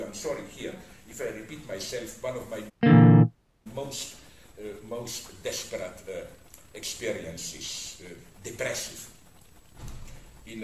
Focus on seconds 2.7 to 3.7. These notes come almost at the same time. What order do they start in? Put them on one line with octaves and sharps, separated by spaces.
A#3 D3 E3 A#2